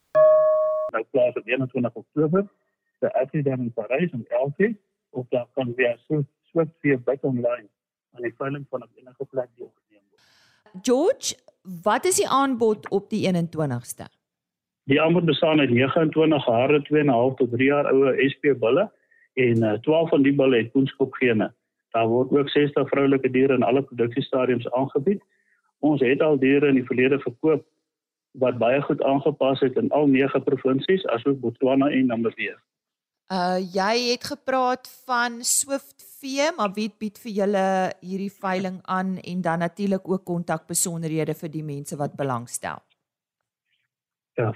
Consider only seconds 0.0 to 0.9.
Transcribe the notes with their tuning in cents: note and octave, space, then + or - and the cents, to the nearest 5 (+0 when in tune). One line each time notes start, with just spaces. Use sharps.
D#5 +0 C#6 +0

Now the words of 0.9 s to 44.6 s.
nou plaas op 21 Oktober. Die Afrikaan in Parys om 11 of dan kan weer so Swift via byt online aan die veiling van enige plek deelgeneem word. George, wat is die aanbod op die 21ste? Die aanbod bestaan uit 29 hare 2.5 tot 3 jaar oue SP bulle en uh, 12 van die bulle het koenskopgene. Daar word ook 60 vroulike diere in alle produksiestadiums aangebied. Ons het al diere in die verlede verkoop wat baie goed aangepas het in al 9 provinsies asook Botswana en Namibië. Uh jy het gepraat van Swift Vee, maar wie bied vir julle hierdie veiling aan en dan natuurlik ook kontakbesonderhede vir die mense wat belangstel. Ja,